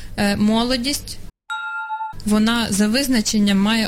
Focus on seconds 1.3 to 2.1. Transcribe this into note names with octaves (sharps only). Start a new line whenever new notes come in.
A5 F6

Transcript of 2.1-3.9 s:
вона за визначенням має